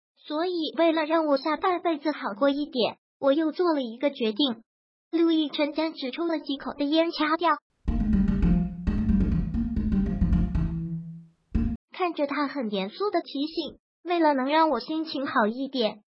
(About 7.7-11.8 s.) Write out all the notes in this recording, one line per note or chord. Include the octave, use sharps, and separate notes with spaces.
A#3
G#3
G3
G3
F3
G#3
G#3
G3
F3
E3
A#3
G#3
G3
F3
F3
F3
E3
A#3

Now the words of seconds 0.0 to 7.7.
所以为了让我下半辈子好过一点，我又做了一个决定。陆亦辰将只抽了几口的烟掐掉，